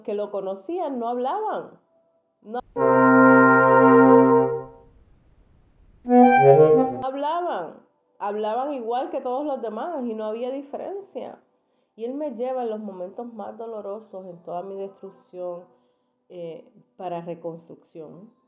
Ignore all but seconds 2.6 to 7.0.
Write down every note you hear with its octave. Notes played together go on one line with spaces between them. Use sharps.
C3 C4 A#4
B3
G5
C#3
D#3
C4
B2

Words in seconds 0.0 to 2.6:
que lo conocían no hablaban, no